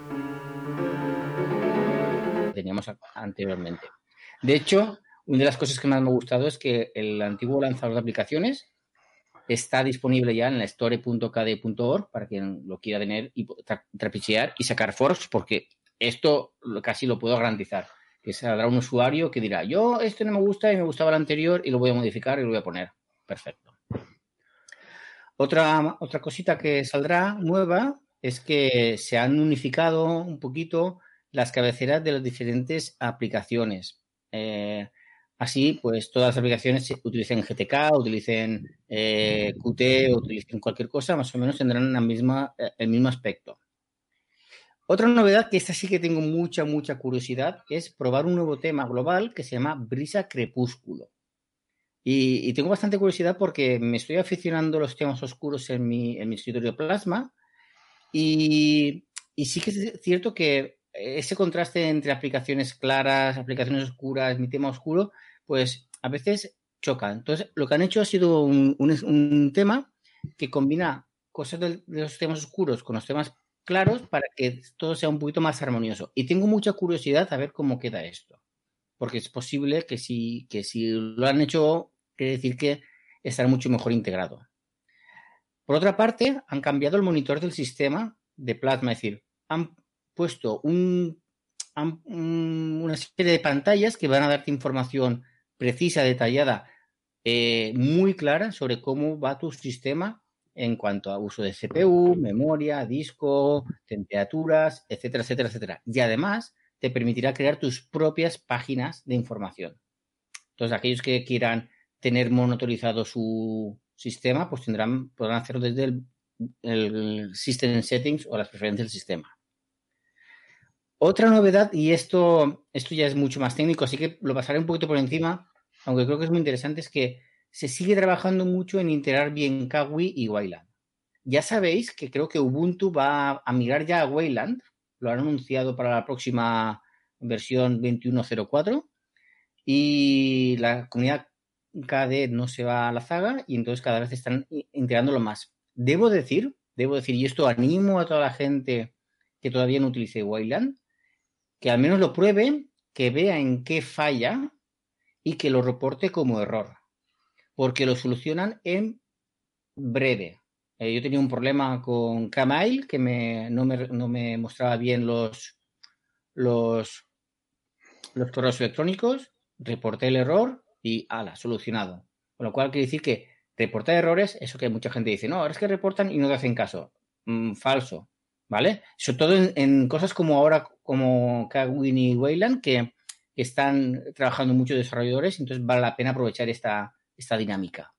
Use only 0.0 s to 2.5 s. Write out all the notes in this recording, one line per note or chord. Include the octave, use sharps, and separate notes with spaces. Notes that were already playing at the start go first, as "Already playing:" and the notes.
Already playing: D3
C#3
D3
C#3 F3
D3
C#3
D3
D3 F#3
F3 G#3
F#3 A3
G#3 B3
A3 C#4
A3 C#4
F#3 A3
F3 G#3
F3 G#3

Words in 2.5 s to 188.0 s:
teníamos anteriormente. De hecho, una de las cosas que más me ha gustado es que el antiguo lanzador de aplicaciones está disponible ya en la store.kd.org para quien lo quiera tener y trapichear y sacar forks, porque esto casi lo puedo garantizar. Que saldrá un usuario que dirá, yo este no me gusta y me gustaba el anterior y lo voy a modificar y lo voy a poner. Perfecto. Otra, otra cosita que saldrá nueva es que se han unificado un poquito las cabeceras de las diferentes aplicaciones. Eh, así, pues todas las aplicaciones utilicen GTK, utilicen eh, Qt, utilicen cualquier cosa, más o menos tendrán eh, el mismo aspecto. Otra novedad, que esta sí que tengo mucha, mucha curiosidad, es probar un nuevo tema global que se llama Brisa Crepúsculo. Y, tengo bastante curiosidad porque me estoy aficionando a los temas oscuros en mi, en mi escritorio Plasma y, sí que es cierto que ese contraste entre aplicaciones claras, aplicaciones oscuras, mi tema oscuro, pues a veces choca. Entonces, lo que han hecho ha sido un, un, tema que combina cosas de, los temas oscuros con los temas claros para que todo sea un poquito más armonioso. Y tengo mucha curiosidad a ver cómo queda esto. Porque es posible que si, que lo han hecho quiere decir que estará mucho mejor integrado. Por otra parte, han cambiado el monitor del sistema de Plasma, es decir, han puesto una serie de pantallas que van a darte información precisa, detallada, eh, muy clara sobre cómo va tu sistema en cuanto a uso de CPU, memoria, disco, temperaturas, etcétera, etcétera, etcétera. Y además te permitirá crear tus propias páginas de información. Entonces, aquellos que quieran tener monitorizado su sistema, pues tendrán, podrán hacerlo desde el, el System Settings o las preferencias del sistema. Otra novedad, y esto, esto ya es mucho más técnico, así que lo pasaré un poquito por encima, aunque creo que es muy interesante, es que se sigue trabajando mucho en integrar bien Kawi y Wayland. Ya sabéis que creo que Ubuntu va a migrar ya a Wayland, lo han anunciado para la próxima versión 21.04 y la comunidad KDE no se va a la zaga y entonces cada vez están integrándolo más. Debo decir, debo decir, y esto animo a toda la gente que todavía no utilice Wayland, que al menos lo pruebe, que vea en qué falla y que lo reporte como error, porque lo solucionan en breve. Eh, yo tenía un problema con Kmail que no, me, mostraba bien los, los, los correos electrónicos, reporté el error y ala, solucionado. Con lo cual quiere decir que reportar errores, eso que mucha gente dice, no, es que reportan y no te hacen caso. Mm, falso, ¿vale? Sobre todo en, cosas como ahora, como Kagwin y Wayland, que, están trabajando muchos desarrolladores, entonces vale la pena aprovechar esta, esta dinámica.